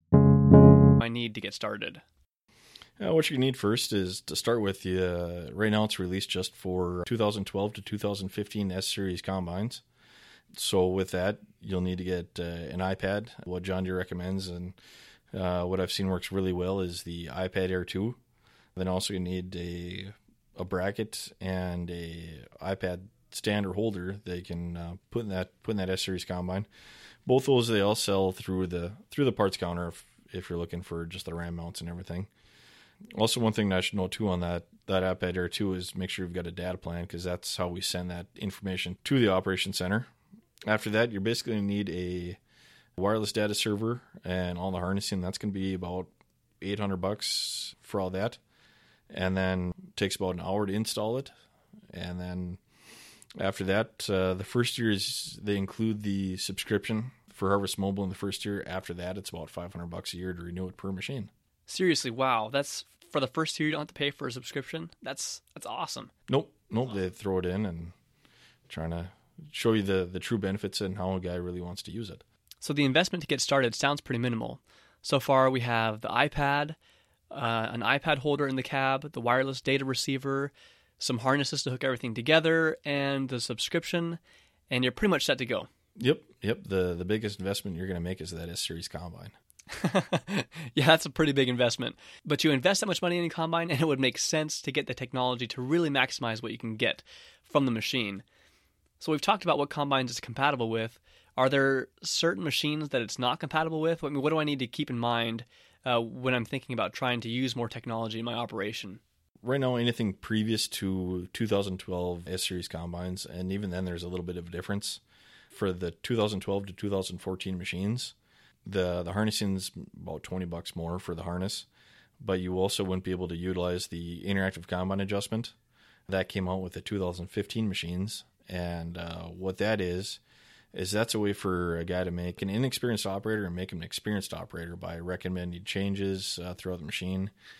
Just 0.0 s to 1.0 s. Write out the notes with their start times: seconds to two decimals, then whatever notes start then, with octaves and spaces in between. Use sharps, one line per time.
0.12 F2 C#3 G#3
0.51 F2 C#3 G#3